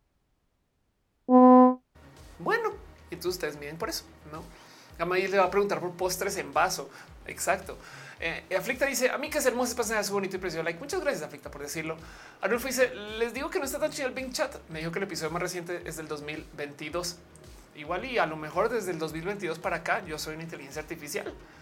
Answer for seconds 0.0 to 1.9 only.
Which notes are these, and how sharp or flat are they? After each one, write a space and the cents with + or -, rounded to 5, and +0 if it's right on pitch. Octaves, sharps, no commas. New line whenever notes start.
B3 +40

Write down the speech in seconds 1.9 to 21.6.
Bueno, entonces ustedes miden por eso, no? Amaí le va a preguntar por postres en vaso. Exacto. Eh, Aflicta dice a mí que es hermoso es su bonito y precioso. Like muchas gracias, Aflicta, por decirlo. Arnulfo dice les digo que no está tan chido el Bing Chat. Me dijo que el episodio más reciente es del 2022. Igual y a lo mejor desde el 2022 para acá yo soy una inteligencia artificial,